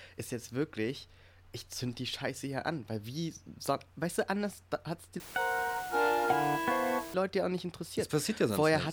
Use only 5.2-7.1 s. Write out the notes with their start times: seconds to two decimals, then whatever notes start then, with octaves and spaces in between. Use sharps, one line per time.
5.36 A#4 C5 F#5 A#5
5.91 D4 F4 A#4 G#5 F6
6.30 D3 E4 F5 F#5
6.68 B3 C5 F5 A5 C#6